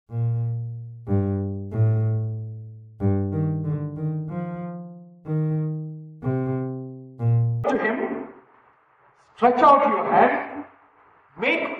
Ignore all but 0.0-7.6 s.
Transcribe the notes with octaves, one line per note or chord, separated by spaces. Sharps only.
A#2
G2
A2
G2
D#3
D3
D#3
F3
D#3
C3
A#2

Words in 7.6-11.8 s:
to him stretch out your hand, make